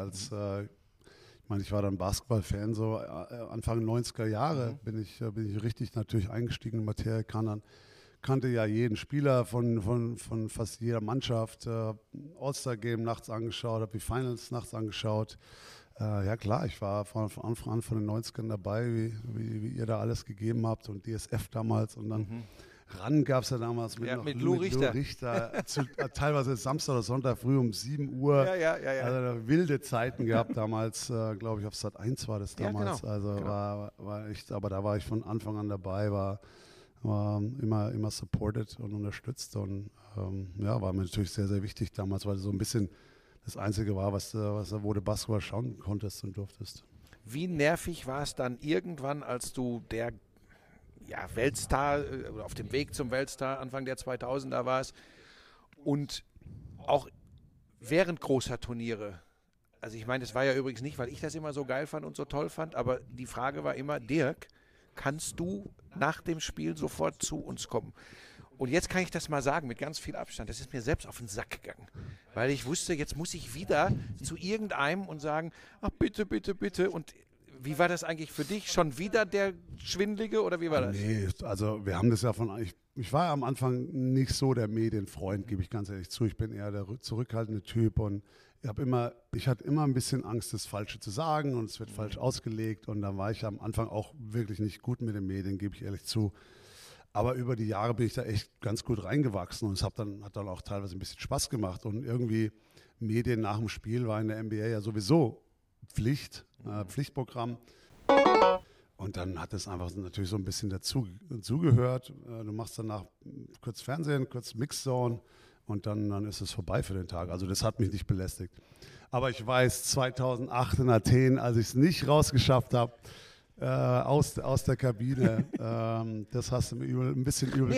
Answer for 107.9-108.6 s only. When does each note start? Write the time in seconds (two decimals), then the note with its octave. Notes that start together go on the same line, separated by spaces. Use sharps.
108.09 C#4 B4
108.17 C#5
108.25 A3 F#4 B4
108.34 A4
108.42 F#3 B4